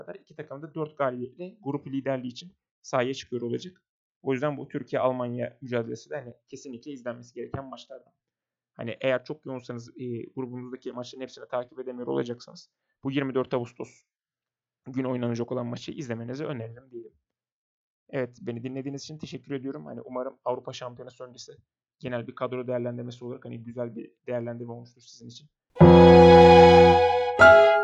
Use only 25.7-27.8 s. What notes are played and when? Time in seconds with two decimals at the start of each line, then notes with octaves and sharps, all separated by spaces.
25.81 F2 B4 F#5 G#5
27.39 G#4 E5 F6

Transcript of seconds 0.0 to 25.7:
kadar. İki takım da 4 galibiyetle grup liderliği için sahaya çıkıyor olacak. O yüzden bu Türkiye-Almanya mücadelesi de hani kesinlikle izlenmesi gereken maçlardan. Hani eğer çok yoğunsanız e, grubumuzdaki maçların hepsini takip edemiyor olacaksanız bu 24 Ağustos gün oynanacak olan maçı izlemenizi öneririm diyelim. Evet beni dinlediğiniz için teşekkür ediyorum. Hani umarım Avrupa Şampiyonası öncesi genel bir kadro değerlendirmesi olarak hani güzel bir değerlendirme olmuştur sizin için.